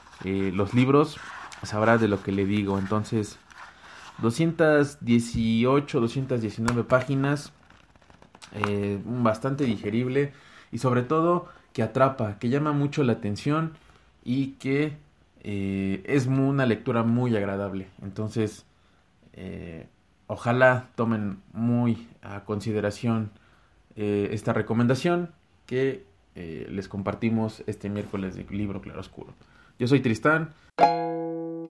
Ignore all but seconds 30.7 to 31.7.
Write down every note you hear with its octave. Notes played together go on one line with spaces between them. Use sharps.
E3 F5 G#5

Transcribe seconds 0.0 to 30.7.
eh, los libros sabrá de lo que le digo. Entonces, 218, 219 páginas, eh, bastante digerible y sobre todo que atrapa, que llama mucho la atención y que eh, es una lectura muy agradable. Entonces, eh, ojalá tomen muy a consideración esta recomendación que les compartimos este miércoles de Libro Claroscuro. Yo soy Tristán